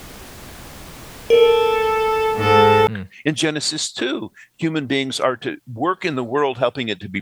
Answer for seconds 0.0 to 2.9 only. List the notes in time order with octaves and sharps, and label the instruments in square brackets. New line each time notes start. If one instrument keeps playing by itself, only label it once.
[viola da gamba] A4 [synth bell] A#4
[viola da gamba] G#2 A4